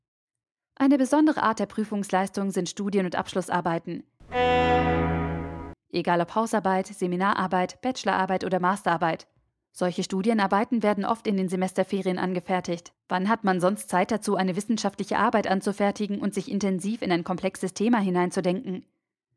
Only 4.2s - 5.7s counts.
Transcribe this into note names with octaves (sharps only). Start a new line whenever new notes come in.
E2 C#3 E3 B3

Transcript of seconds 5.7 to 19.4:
egal ob Hausarbeit, Seminararbeit, Bachelorarbeit oder Masterarbeit. Solche Studienarbeiten werden oft in den Semesterferien angefertigt. Wann hat man sonst Zeit dazu, eine wissenschaftliche Arbeit anzufertigen und sich intensiv in ein komplexes Thema hineinzudenken?